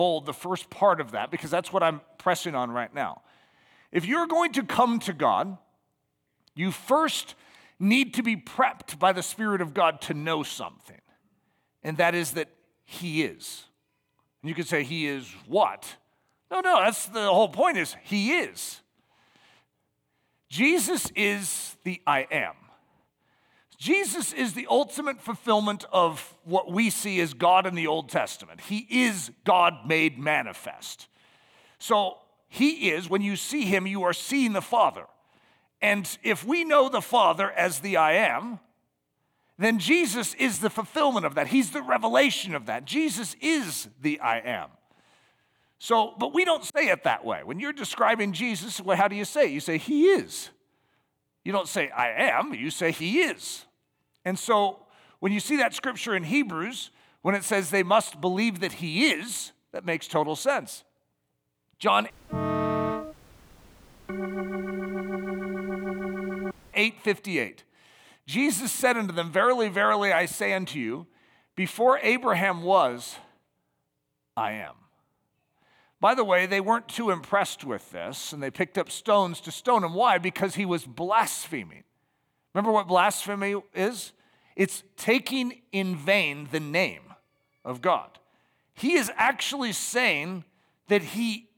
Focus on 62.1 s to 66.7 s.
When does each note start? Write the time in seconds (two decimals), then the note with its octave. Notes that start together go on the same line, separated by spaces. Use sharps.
62.32 G2 C#3 F#3 A3 D#4
64.09 G3 F#4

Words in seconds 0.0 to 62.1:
bold the first part of that because that's what I'm pressing on right now. If you're going to come to God, you first need to be prepped by the Spirit of God to know something, and that is that He is. And you could say, He is what? No, no, that's the whole point is He is. Jesus is the I am. Jesus is the ultimate fulfillment of what we see as God in the Old Testament. He is God made manifest. So he is, when you see him, you are seeing the Father. And if we know the Father as the I am, then Jesus is the fulfillment of that. He's the revelation of that. Jesus is the I am. So, but we don't say it that way. When you're describing Jesus, well, how do you say it? You say, He is. You don't say, I am, you say, He is. And so, when you see that scripture in Hebrews, when it says they must believe that He is, that makes total sense. John